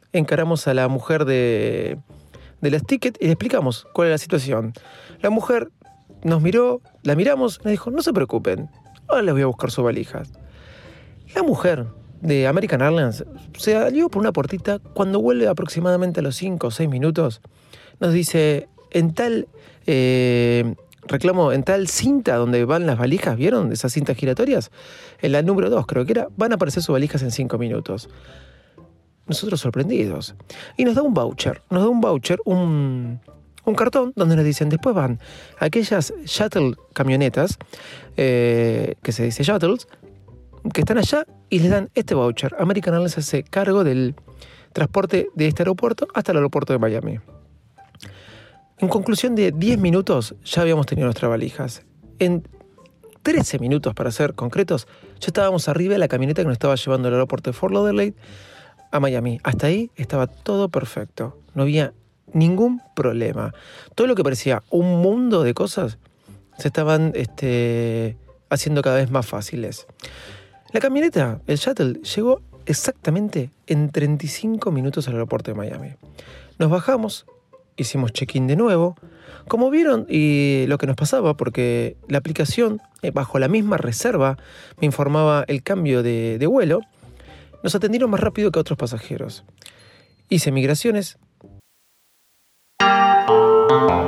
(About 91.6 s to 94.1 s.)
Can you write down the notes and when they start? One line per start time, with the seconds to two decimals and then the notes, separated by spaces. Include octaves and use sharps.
92.80 G3 A#3 G5 A#5
93.28 A#2 A4
93.69 C3
93.88 F2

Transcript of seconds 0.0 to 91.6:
Encaramos a la mujer de, de las tickets y le explicamos cuál era la situación. La mujer nos miró, la miramos, nos dijo, no se preocupen, ahora les voy a buscar sus valijas. La mujer de American Airlines se salió por una puertita cuando vuelve aproximadamente a los 5 o 6 minutos. Nos dice, en tal eh, reclamo, en tal cinta donde van las valijas, ¿vieron? Esas cintas giratorias. En la número 2 creo que era, van a aparecer sus valijas en 5 minutos. Nosotros sorprendidos. Y nos da un voucher, nos da un voucher, un, un cartón donde nos dicen, después van aquellas shuttle camionetas, eh, que se dice shuttles, que están allá y les dan este voucher. American Airlines hace cargo del transporte de este aeropuerto hasta el aeropuerto de Miami. En conclusión de 10 minutos ya habíamos tenido nuestras valijas. En 13 minutos, para ser concretos, ya estábamos arriba de la camioneta que nos estaba llevando al aeropuerto de Fort Lauderdale a Miami. Hasta ahí estaba todo perfecto. No había ningún problema. Todo lo que parecía un mundo de cosas se estaban este, haciendo cada vez más fáciles. La camioneta, el shuttle, llegó exactamente en 35 minutos al aeropuerto de Miami. Nos bajamos, hicimos check-in de nuevo. Como vieron y lo que nos pasaba, porque la aplicación, eh, bajo la misma reserva, me informaba el cambio de, de vuelo, nos atendieron más rápido que otros pasajeros. Hice migraciones.